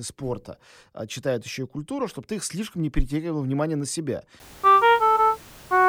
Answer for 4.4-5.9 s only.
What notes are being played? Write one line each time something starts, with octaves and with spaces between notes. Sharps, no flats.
G4
A#4
A4
A4
F#4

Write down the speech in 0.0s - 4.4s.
спорта а, читают еще и культуру, чтобы ты их слишком не перетягивал внимание на себя.